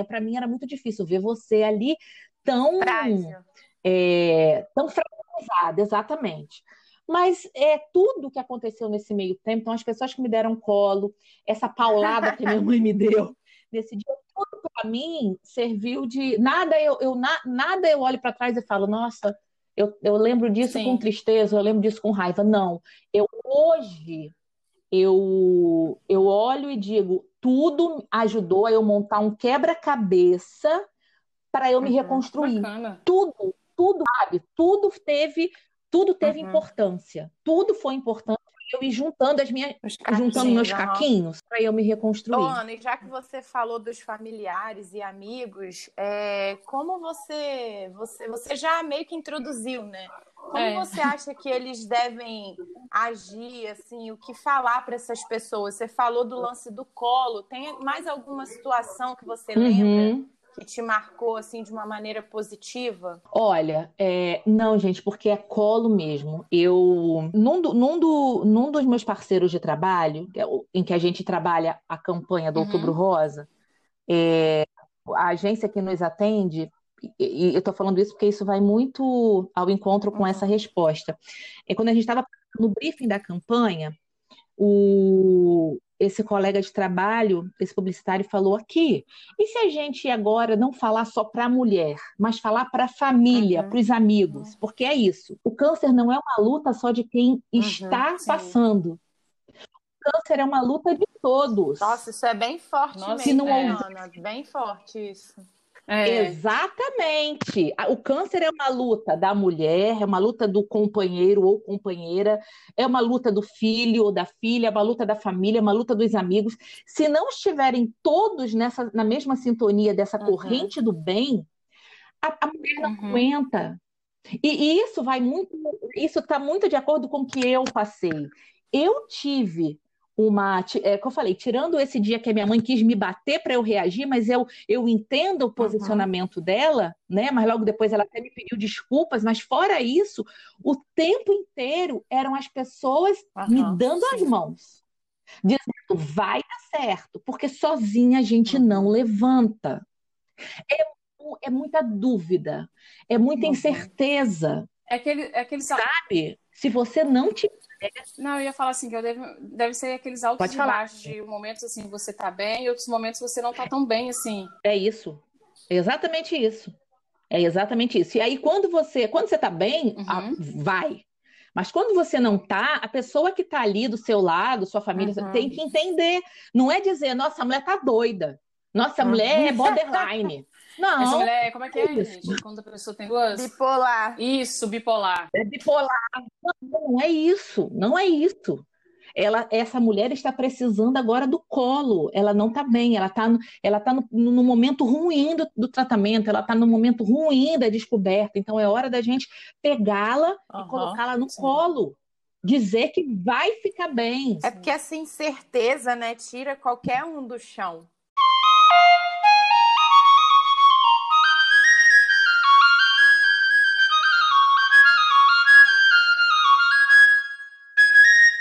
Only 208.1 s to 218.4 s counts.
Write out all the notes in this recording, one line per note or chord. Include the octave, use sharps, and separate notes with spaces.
C#6
C6
D#6
F5
G#5
A#5
D#6
C#6
C#6
D#6
C#6
C#6
C#6
C6
A#5
D#6
G6
G6
G#6
A#6
A#6
G#6
G6
F6
C#6
F6
G6
G#6
G6
G#6
G6
G6
D#6
G6
F6
D#6
C#6
G6
G#6
F6
D#6
C#6
F6
G#6
G#6
G6
F6
F6
D#6
C#6
F6
G#6
G#6
G#6
G#6
A#6